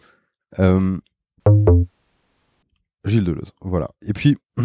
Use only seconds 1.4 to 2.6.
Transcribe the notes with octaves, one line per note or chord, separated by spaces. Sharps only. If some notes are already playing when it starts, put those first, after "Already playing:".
G#2
F2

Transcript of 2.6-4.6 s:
Gilles Deleuze, voilà. Et puis